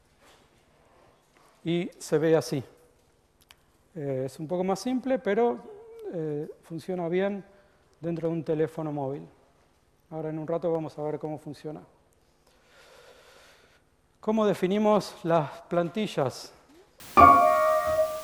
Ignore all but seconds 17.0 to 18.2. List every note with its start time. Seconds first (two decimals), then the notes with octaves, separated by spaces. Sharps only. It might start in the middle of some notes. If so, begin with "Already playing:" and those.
17.17 F5 C#6 D6
17.41 D#5